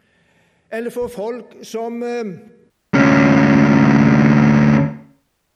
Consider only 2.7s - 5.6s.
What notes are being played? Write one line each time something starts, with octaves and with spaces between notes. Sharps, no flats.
D2 C#4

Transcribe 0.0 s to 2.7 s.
eller for folk som, eh,